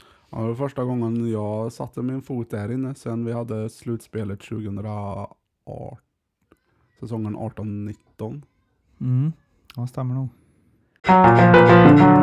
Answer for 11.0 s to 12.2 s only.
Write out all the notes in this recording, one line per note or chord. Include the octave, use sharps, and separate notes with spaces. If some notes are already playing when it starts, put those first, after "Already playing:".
F#3
A#2
F3
A#2 B4
F3
D3
F#3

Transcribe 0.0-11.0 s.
Ja, det var första gången jag satte min fot där inne sen vi hade slutspelet 2018. Säsongen 18-19. Mm. Ja, stämmer nog.